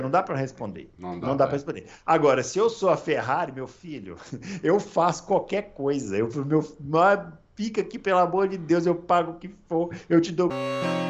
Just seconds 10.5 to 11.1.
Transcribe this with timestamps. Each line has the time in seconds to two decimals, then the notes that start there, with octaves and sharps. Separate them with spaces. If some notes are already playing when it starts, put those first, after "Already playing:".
Already playing: C3 C#5
10.82 F3 C4 D#4